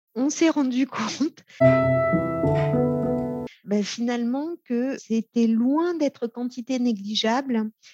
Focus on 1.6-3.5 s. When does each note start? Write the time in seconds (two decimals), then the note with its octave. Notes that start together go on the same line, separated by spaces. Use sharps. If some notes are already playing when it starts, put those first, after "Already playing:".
Already playing: C3 E5
1.83 C3
2.13 E3
2.43 D3
2.73 B3
3.03 B3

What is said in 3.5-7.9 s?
ben, finalement que c'était loin d'être quantité négligeable